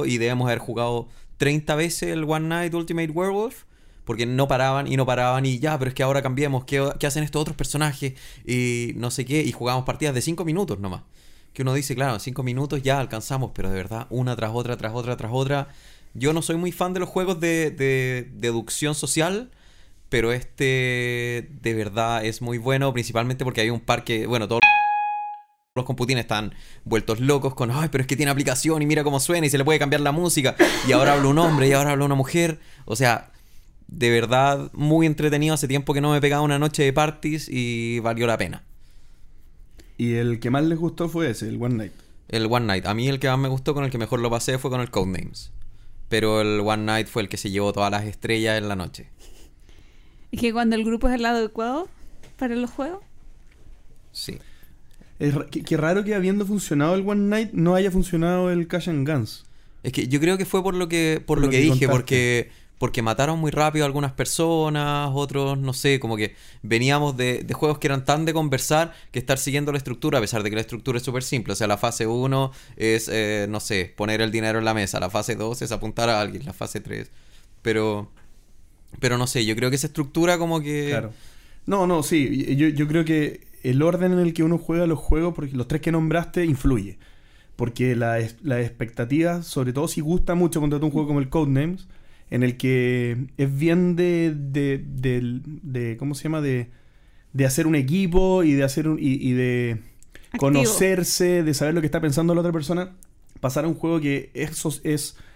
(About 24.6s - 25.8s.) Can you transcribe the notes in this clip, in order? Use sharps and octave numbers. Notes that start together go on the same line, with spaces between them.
G#5